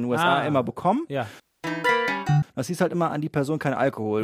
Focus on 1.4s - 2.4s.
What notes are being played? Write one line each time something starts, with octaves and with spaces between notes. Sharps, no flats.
E3 D#4
A#3 B4 F6 A6 B6
G3 C#4
D3 F#4 G5